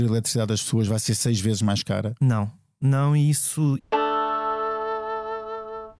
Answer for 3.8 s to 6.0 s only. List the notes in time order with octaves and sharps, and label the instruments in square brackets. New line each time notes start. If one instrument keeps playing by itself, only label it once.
[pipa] A3 D4 A5 [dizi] A4